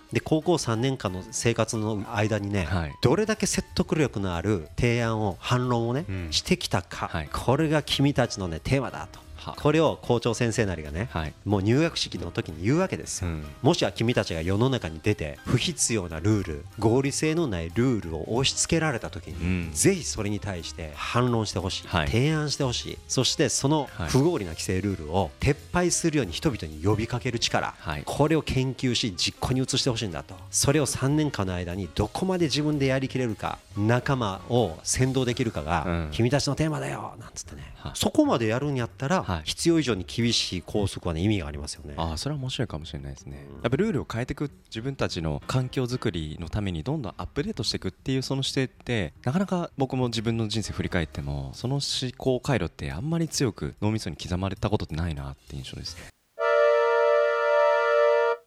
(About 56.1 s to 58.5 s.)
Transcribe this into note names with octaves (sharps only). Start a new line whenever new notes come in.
A#4 D5 E5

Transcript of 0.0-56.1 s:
で高校3年間の生活の間にね、はい、どれだけ説得力のある提案を反論をね、うん、してきたか、はい、これが君たちのねテーマだとこれを校長先生なりがね、はい、もう入学式の時に言うわけですよ、うん、もしは君たちが世の中に出て不必要なルール合理性のないルールを押し付けられた時に、うん、ぜひそれに対して反論してほしい、はい、提案してほしい。そしてその不合理な規制ルールを撤廃するように人々に呼びかける力、はい、これを研究し実行に移してほしいんだと。それを3年間の間にどこまで自分でやりきれるか仲間を先導できるかが、君たちのテーマだよなんつってね、そこまでやるんやったら、必要以上に厳しい校則はね意味がありますよね。ああそれは面白いかもしれないですね、やっぱルールを変えていく自分たちの環境づくりのためにどんどんアップデートしていくっていうその姿勢ってなかなか僕も自分の人生振り返ってもその思考回路ってあんまり強く脳みそに刻まれたことってないなって印象ですね。